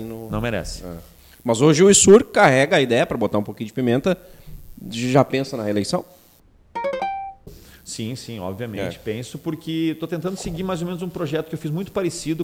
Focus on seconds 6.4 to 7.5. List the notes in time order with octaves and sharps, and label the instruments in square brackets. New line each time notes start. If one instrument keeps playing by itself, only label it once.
[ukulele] A#4
C#5
C5
G5